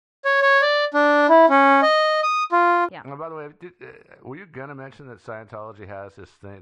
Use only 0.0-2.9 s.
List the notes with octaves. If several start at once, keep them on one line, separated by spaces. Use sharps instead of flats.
C#5
C#5
D5
D4
E4
C#4
D#5
D#6
F4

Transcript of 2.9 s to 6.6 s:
Yeah. And by the way, did, uh, were you gonna mention that Scientology has this thing,